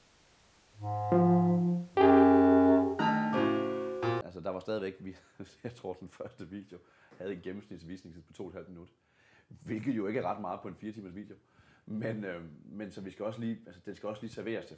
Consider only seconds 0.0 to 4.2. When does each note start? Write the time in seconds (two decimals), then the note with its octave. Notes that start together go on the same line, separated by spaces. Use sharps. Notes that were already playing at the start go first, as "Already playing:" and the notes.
0.75 G#2
1.12 F3
1.97 F#2 G4 G#4
2.99 D#3 A3 D4 A5 A#5 F#6
3.33 A2 C#3 F#4 C5 D6
4.03 A#2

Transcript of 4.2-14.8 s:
Altså, der var stadigvæk, vi, jeg tror, den første video havde en gennemsnitsvisningstid på 2,5 minutter. Hvilket jo ikke er ret meget på en 4 timers video. Men, øh, men så vi skal også lige, altså, den skal også lige serveres til